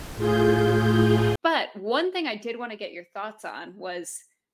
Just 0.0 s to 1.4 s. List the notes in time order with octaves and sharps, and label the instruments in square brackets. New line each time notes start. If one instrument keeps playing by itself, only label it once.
[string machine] A2 F4 G#4 G6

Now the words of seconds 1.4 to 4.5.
But one thing i did want to get your thoughts on was